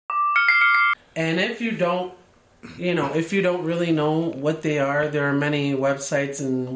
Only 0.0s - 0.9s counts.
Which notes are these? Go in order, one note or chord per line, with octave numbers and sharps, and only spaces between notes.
D6
F6 C#7
C7
F6 C#7
C7